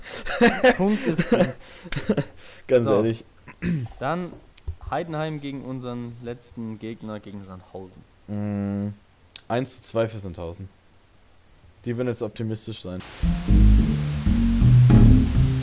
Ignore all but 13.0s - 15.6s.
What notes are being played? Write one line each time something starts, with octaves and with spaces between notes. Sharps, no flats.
F3
G#1
D2
F#1
B2
D1
B3
C3